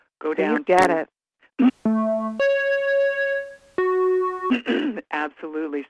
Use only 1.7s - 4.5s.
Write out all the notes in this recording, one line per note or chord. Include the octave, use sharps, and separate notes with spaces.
A3
C#5
F#4